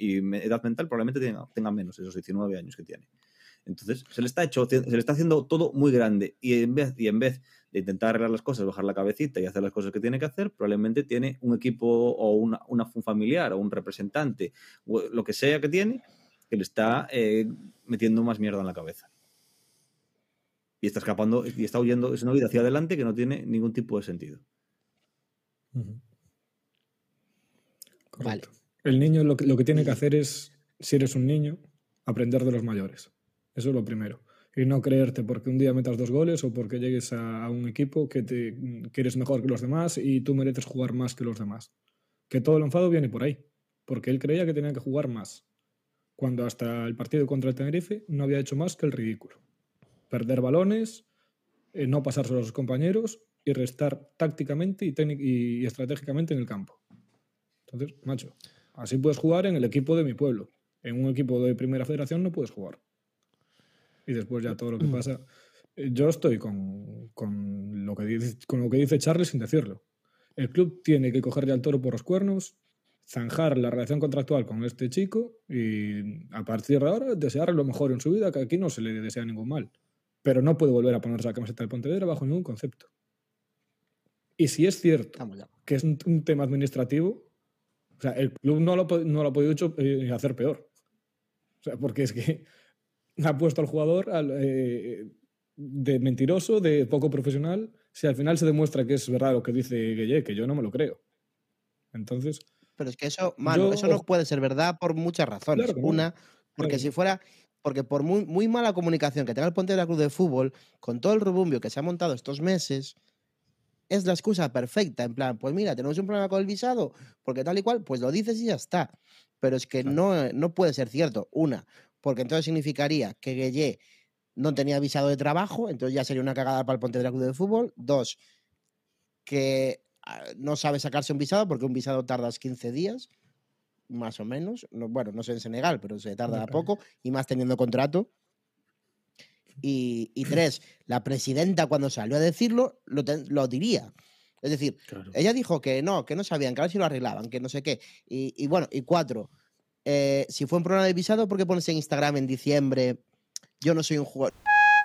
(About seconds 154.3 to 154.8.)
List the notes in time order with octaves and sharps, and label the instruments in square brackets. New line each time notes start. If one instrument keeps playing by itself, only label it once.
[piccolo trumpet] G#5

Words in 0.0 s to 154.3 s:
Y edad mental probablemente tenga, tenga menos, esos 19 años que tiene. Entonces, se le, está hecho, se le está haciendo todo muy grande. Y en vez, y en vez de intentar arreglar las cosas, bajar la cabecita y hacer las cosas que tiene que hacer, probablemente tiene un equipo o una, una- un familiar o un representante, o lo que sea que tiene, que le está eh, metiendo más mierda en la cabeza. Y está escapando, y está huyendo, es una vida hacia adelante que no tiene ningún tipo de sentido. El niño lo que, lo que tiene que hacer es, si eres un niño, aprender de los mayores. Eso es lo primero. Y no creerte porque un día metas dos goles o porque llegues a, a un equipo que, te, que eres mejor que los demás y tú mereces jugar más que los demás. Que todo el enfado viene por ahí. Porque él creía que tenía que jugar más. Cuando hasta el partido contra el Tenerife no había hecho más que el ridículo. Perder balones, eh, no pasarse a los compañeros y restar tácticamente y, y estratégicamente en el campo. Entonces, macho, así puedes jugar en el equipo de mi pueblo. En un equipo de primera federación no puedes jugar. Y después ya todo lo que pasa. Eh, Yo estoy con, con lo que dice, con lo que dice Charles sin decirlo. El club tiene que cogerle al toro por los cuernos, zanjar la relación contractual con este chico y a partir de ahora desearle lo mejor en su vida, que aquí no se le desea ningún mal. Pero no puede volver a ponerse la camiseta del Pontevedra bajo ningún concepto. Y si es cierto que es un, un tema administrativo, o sea, el club no lo, no lo ha podido hecho, eh, hacer peor. O sea, porque es que ha puesto al jugador al, eh, de mentiroso, de poco profesional, si al final se demuestra que es verdad lo que dice Gueye, que yo no me lo creo. Entonces, Pero es que eso, mano, Yo- eso no puede ser verdad por muchas razones. Claro. Una, porque Claro. si fuera, porque por muy, muy mala comunicación que tenga el Pontevedra Club de Fútbol, con todo el rubumbio que se ha montado estos meses, es la excusa perfecta. En plan, pues mira, tenemos un problema con el visado, porque tal y cual, pues lo dices y ya está. Pero es que no, no puede ser cierto. Una, porque entonces significaría que Gueye no tenía visado de trabajo, entonces ya sería una cagada para el Pontevedra Club de Fútbol. Dos, que ah, no sabe sacarse un visado porque un visado tardas 15 días, más o menos. No, bueno, no sé en Senegal, pero se tarda poco y más teniendo contrato. Y, y tres, la presidenta cuando salió a decirlo lo, ten- lo diría. Es decir, Claro. ella dijo que no, que no sabían, que a ver si lo arreglaban, que no sé qué. Y, y bueno, y cuatro, eh, si fue un problema de visado, ¿por qué pones en Instagram en diciembre? Yo no soy un no.